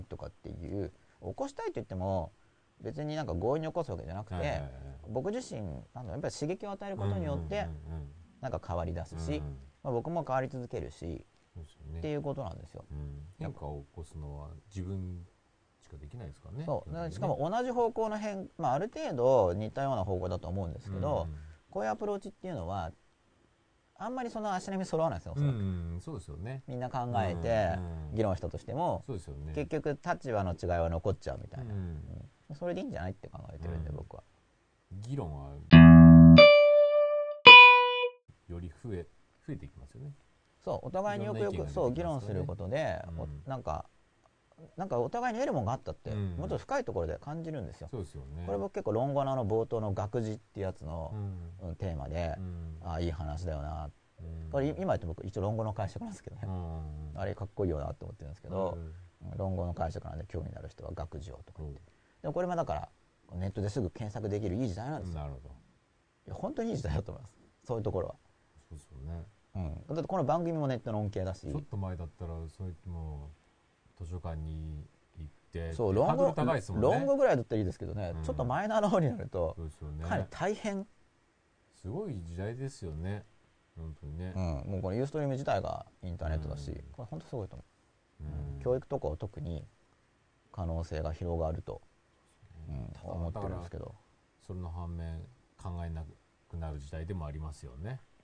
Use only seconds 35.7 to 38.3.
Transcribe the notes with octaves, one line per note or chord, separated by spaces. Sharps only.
E2
D5
B4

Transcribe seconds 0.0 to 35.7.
とかっていう起こしたいと言っても別になんか強引に起こすわけじゃなくて、僕自身なんだやっぱり刺激を与えることによってなんか変わり出すし、うんまあ、僕も変わり続けるしっていうことなんですよ。うん。変化を起こすのは自分しかできないですからね。そう。しかも同じ方向の変、まあ、ある程度似たような方向だと思うんですけど、うんこういうアプローチっていうのはあんまりその足並み揃わないですよおそらく、うんうん。そうですよね。みんな考えてうん。議論したとしても、そうですよね。結局立場の違いは残っちゃうみたいな、うん。うんそれでいいんじゃないって考えてるんで、うん。僕は。議論は